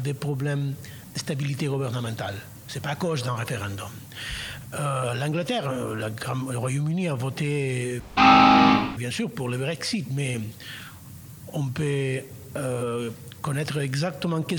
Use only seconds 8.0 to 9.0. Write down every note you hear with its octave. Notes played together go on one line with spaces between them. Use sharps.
G#2 C3 G5 D#6 E6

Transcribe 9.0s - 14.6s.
bien sûr pour le Brexit, mais on peut connaître exactement quelles